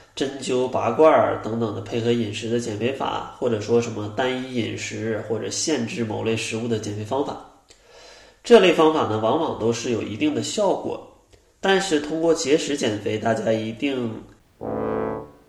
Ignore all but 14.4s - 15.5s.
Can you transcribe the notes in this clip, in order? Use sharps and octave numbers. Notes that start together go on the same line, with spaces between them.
A1 D2 A2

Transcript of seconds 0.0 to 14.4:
针灸、拔罐儿等等的配合饮食的减肥法，或者说什么单一饮食或者限制某类食物的减肥方法，这类方法呢，往往都是有一定的效果。但是通过节食减肥，大家一定